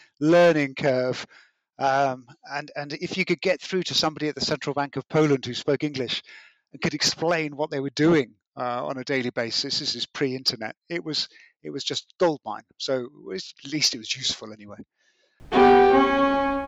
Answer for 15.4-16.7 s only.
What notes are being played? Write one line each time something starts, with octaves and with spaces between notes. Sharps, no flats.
B3 G4
C#4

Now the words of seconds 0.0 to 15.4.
learning curve. Um, and, and if you could get through to somebody at the Central Bank of Poland who spoke English and could explain what they were doing uh, on a daily basis, this is pre-internet, it was it was just goldmine. So at least it was useful anyway.